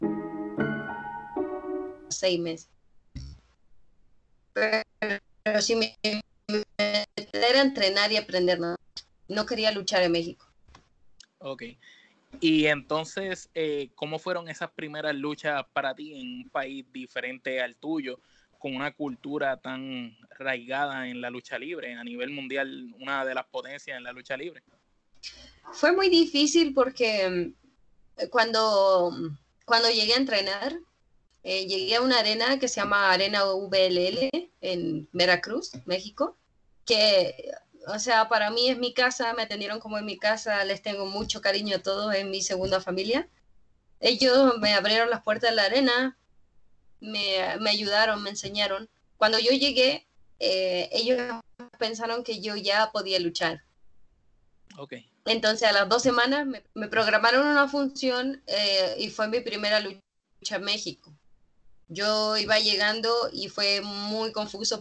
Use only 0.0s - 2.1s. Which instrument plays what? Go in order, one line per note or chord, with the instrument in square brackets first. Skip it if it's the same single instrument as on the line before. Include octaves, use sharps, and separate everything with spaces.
[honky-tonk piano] E3 G#3 D#4
D3 G#3 A3 F6 F#6 C7
G#5 A#5
D4 D#4 F#4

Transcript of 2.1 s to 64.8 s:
seis meses. Pero pero sí me, era entrenar y aprender nada. No quería luchar en México. Ok. Y entonces, eh, ¿cómo fueron esas primeras luchas para ti en un país diferente al tuyo, con una cultura tan arraigada en la lucha libre, a nivel mundial, una de las potencias en la lucha libre? Fue muy difícil porque mm, cuando, cuando llegué a entrenar, eh, llegué a una arena que se llama Arena VLL en Veracruz, México, que, o sea, para mí es mi casa, me atendieron como en mi casa, les tengo mucho cariño a todos, en mi segunda familia. Ellos me abrieron las puertas de la arena, me, ayudaron, me enseñaron. Cuando yo llegué, eh, ellos pensaron que yo ya podía luchar. Okay. Entonces a las dos semanas me, programaron una función eh, y fue mi primera lucha en México Yo iba llegando y fue muy confuso